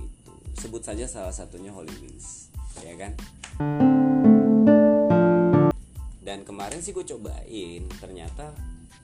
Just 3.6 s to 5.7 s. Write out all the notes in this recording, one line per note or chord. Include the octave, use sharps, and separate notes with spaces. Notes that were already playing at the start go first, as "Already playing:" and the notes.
Already playing: D3
C4
A3
D4
F3
D3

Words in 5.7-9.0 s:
Dan kemarin sih gue cobain, ternyata